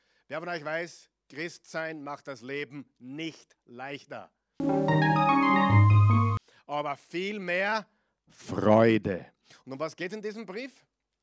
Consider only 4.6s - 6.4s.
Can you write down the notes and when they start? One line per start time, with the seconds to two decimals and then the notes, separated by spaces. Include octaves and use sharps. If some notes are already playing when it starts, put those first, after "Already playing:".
Already playing: D#3 C#4
4.69 G3
4.88 D#3 A#5
5.02 G#5
5.08 D#3
5.16 D#6
5.29 C#4 C#6
5.42 C6
5.49 G3
5.56 A#5
5.69 G#2 C6
5.90 G#2 D#6
6.10 A#3 C#6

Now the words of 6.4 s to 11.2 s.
aber vielmehr Freude. Und um was geht in diesem Brief?